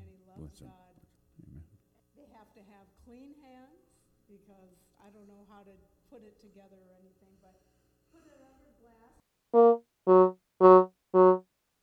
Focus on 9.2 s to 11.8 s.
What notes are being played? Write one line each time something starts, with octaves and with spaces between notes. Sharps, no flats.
A#3
F#3
F#3
F#3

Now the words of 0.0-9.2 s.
and he loves Bless him. God. Amen. They have to have clean hands because I don't know how to put it together or anything, but put it under glass.